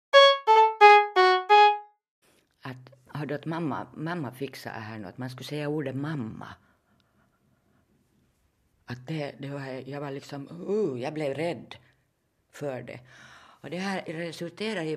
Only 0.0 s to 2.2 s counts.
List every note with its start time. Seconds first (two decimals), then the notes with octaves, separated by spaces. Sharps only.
0.14 C#5
0.48 A4
0.81 G#4
1.16 F#4
1.50 G#4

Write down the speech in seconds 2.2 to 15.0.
att, hörde att mamma, mamma fixar här nu, att man skulle säga ordet mamma. Att det, det var, jag var liksom, uh, jag blev rädd för det. Och det här resulterar ju